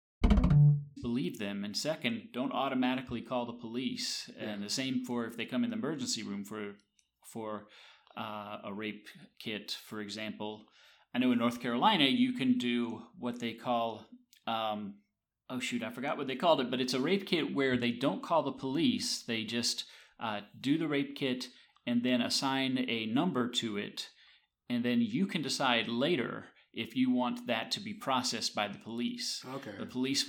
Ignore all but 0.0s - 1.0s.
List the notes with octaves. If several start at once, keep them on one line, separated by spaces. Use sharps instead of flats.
A#3
A3
B3
D#3
D3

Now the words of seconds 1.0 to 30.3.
believe them. And second, don't automatically call the police. And the same for if they come in the emergency room for, for uh, a rape kit, for example. I know in North Carolina, you can do what they call. Um, oh shoot, I forgot what they called it, but it's a rape kit where they don't call the police. They just uh, do the rape kit and then assign a number to it, and then you can decide later if you want that to be processed by the police. Okay. The police